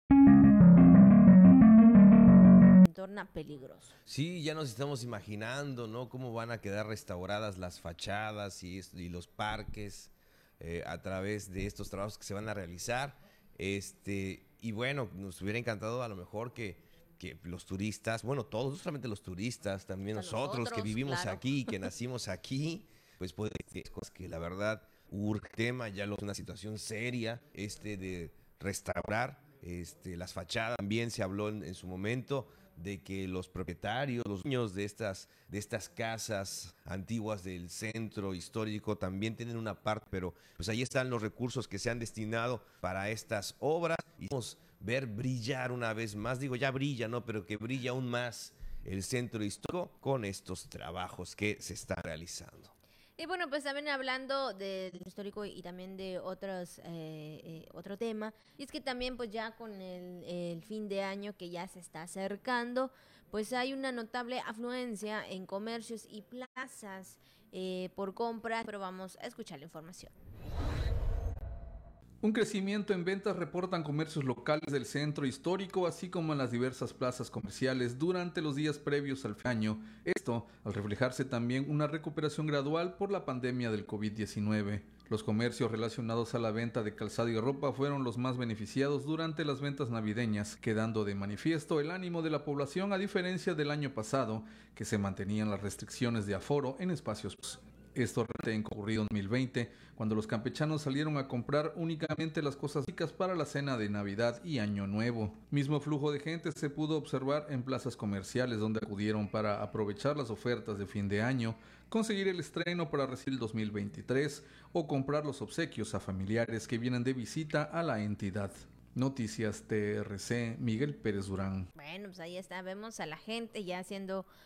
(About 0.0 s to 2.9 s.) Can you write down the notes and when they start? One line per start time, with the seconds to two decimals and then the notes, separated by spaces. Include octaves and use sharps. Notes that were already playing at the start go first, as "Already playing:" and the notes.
0.11 C#4
0.27 G#3
0.44 G#3
0.60 F3
0.77 C4
0.94 G3
1.10 A#3
1.28 F#3
1.44 C4
1.61 A3
1.78 A#3
1.95 G3
2.12 A#3
2.28 F#3
2.45 A#3
2.62 F#3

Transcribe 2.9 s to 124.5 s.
torna peligroso. Sí, ya nos estamos imaginando, ¿no? Cómo van a quedar restauradas las fachadas y, y los parques eh, a través de estos trabajos que se van a realizar. Este, y bueno, nos hubiera encantado a lo mejor que, que los turistas, bueno, todos, no solamente los turistas, también nosotros, que vivimos aquí, que nacimos aquí, pues puede ser cosas que la verdad urge tema, ya lo es una situación seria, este de restaurar este, las fachadas, también se habló en su momento de que los propietarios, los dueños de estas, de estas casas antiguas del centro histórico también tienen una parte, pero pues ahí están los recursos que se han destinado para estas obras y vamos a ver brillar una vez más, digo ya brilla, ¿no? Pero que brilla aún más el centro histórico con estos trabajos que se están realizando. Y bueno, pues también hablando del histórico y también de otros eh, eh, otro tema, y es que también pues ya con el, fin de año que ya se está acercando, pues hay una notable afluencia en comercios y plazas eh, por compras, pero vamos a escuchar la información. Un crecimiento en ventas reportan comercios locales del centro histórico, así como en las diversas plazas comerciales durante los días previos al año. Esto al reflejarse también una recuperación gradual por la pandemia del COVID-19. Los comercios relacionados a la venta de calzado y ropa fueron los más beneficiados durante las ventas navideñas, quedando de manifiesto el ánimo de la población a diferencia del año pasado, que se mantenían las restricciones de aforo en espacios esto en ocurrido en 2020, cuando los campechanos salieron a comprar únicamente las cosas ricas para la cena de Navidad y Año Nuevo. Mismo flujo de gente se pudo observar en plazas comerciales donde acudieron para aprovechar las ofertas de fin de año, conseguir el estreno para recibir 2023 o comprar los obsequios a familiares que vienen de visita a la entidad. Noticias TRC, Miguel Pérez Durán. Bueno, pues ahí está, vemos a la gente ya haciendo